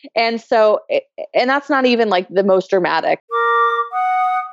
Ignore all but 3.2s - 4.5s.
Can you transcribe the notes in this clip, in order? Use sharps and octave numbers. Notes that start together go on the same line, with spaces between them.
A#4 D6
F#5 D#6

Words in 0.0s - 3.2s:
And so and that's not even like the most dramatic.